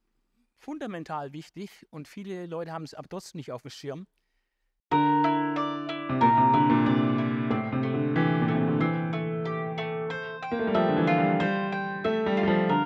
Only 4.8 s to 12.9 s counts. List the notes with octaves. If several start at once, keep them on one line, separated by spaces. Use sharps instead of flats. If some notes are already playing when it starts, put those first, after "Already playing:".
D3 A#4
E4
D5
E4
C3
A#2 A#4
C3
D3 E4
A#2
C3 D5
E4
A2 C4
C3
A3
D3
E3 G4
A#2
A3
C3
D3
E3 C4
A3
G4
A3
C5
G5
A#3
A3
G3
F3 E5
D3
E3
F4
G3
G3 C5
G5
A3 E5
G3
F4
G3
F3
D3 A#4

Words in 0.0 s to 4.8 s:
fundamental wichtig und viele Leute haben es aber trotzdem nicht auf dem Schirm,